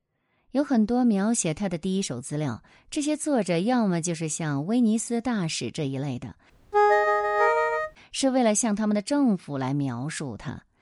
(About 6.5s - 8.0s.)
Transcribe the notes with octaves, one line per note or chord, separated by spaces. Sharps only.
G#4
D#5
G#4
D#5
A#4
D#5
D#5